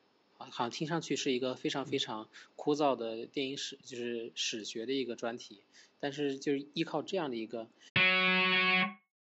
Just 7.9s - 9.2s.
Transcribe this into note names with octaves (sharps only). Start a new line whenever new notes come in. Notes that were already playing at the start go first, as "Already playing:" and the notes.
F#3 F#4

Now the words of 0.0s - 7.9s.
啊？好像听上去是一个非常非常枯燥的电影史，就是史学的一个专题。但是就是依靠这样的一个